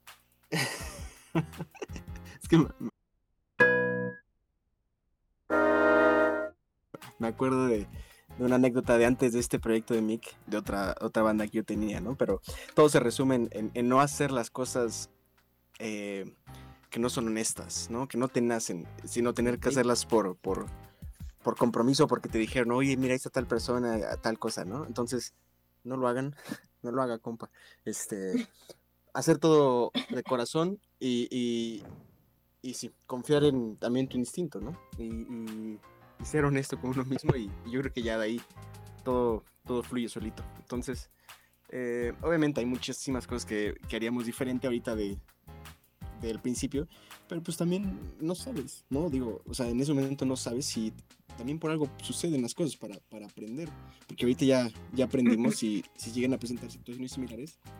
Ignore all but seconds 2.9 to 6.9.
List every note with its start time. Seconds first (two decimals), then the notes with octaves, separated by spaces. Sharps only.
3.60 B1 B4 G#6
5.51 E2 D#4 F4 D#5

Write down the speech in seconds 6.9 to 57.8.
me acuerdo de, de, una anécdota de antes de este proyecto de Mick, de otra, otra banda que yo tenía, ¿no? Pero todo se resume en, en, en no hacer las cosas eh, que no son honestas, ¿no? Que no te nacen, sino tener que hacerlas por, por, por compromiso, porque te dijeron, oye, mira, está tal persona, tal cosa, ¿no? Entonces, no lo hagan, no lo haga, compa. Este, hacer todo de corazón y, y, y sí, confiar en también tu instinto, ¿no? Y, y, y ser honesto con uno mismo y, y, yo creo que ya de ahí todo, todo fluye solito. Entonces, eh, obviamente hay muchísimas cosas que, que haríamos diferente ahorita de, del principio, pero pues también no sabes, ¿no? Digo, o sea, en ese momento no sabes si también por algo suceden las cosas para, para aprender, porque ahorita ya, ya aprendimos y si llegan a presentar situaciones similares,